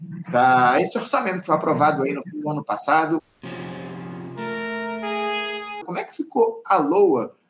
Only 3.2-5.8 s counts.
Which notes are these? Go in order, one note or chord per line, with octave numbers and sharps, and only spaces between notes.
C3 F3 C#4
A3 A#4
G#4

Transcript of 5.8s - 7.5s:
Como é que ficou a LOA